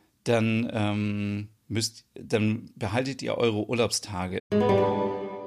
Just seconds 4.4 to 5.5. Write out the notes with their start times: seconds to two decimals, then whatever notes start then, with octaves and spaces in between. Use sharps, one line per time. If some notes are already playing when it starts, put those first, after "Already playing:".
4.52 G#3
4.60 B3
4.69 G3
4.78 D4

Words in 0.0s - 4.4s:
dann ähm, müsst, dann behaltet ihr eure Urlaubstage.